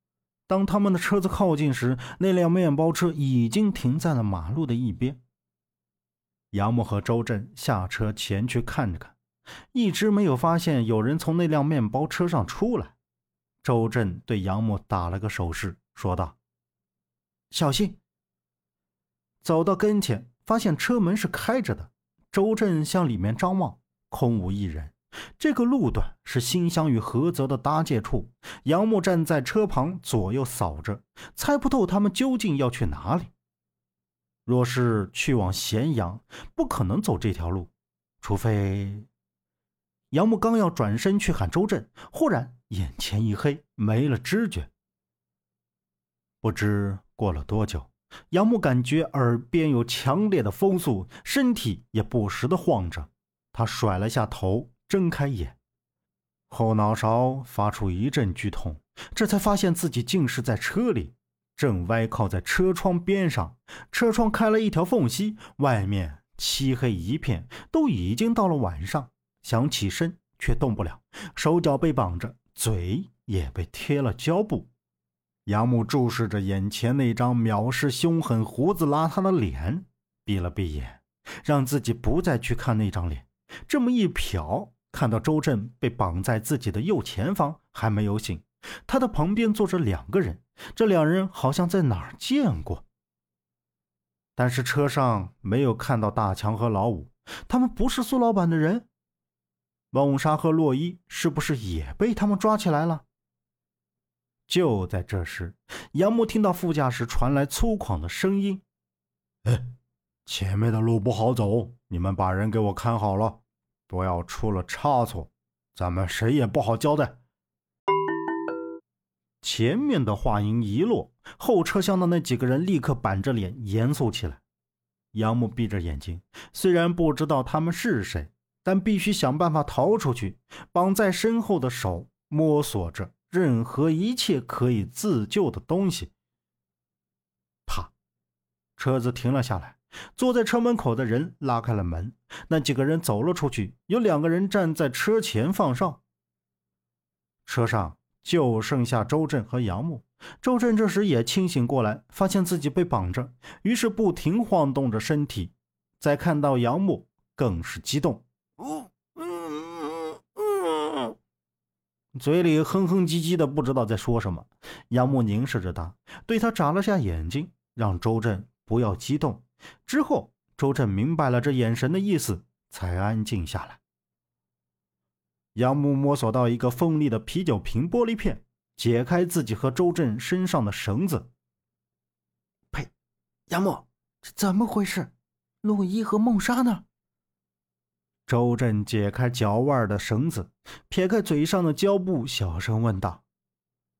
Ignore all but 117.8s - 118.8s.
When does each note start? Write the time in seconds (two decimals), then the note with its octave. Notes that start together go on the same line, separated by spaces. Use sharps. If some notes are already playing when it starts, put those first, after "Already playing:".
117.88 G4 B5
118.08 E4
118.28 E4
118.48 B4